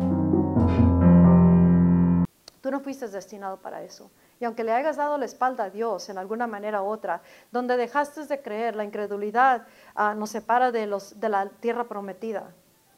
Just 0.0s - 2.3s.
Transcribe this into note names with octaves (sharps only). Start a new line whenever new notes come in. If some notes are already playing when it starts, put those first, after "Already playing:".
Already playing: F#2 C4
D#3
F#3
F1
F1
F2
C3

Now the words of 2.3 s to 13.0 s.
Tú no fuiste destinado para eso. Y aunque le hayas dado la espalda a Dios en alguna manera u otra, donde dejaste de creer, la incredulidad uh, nos separa de, los, de la tierra prometida.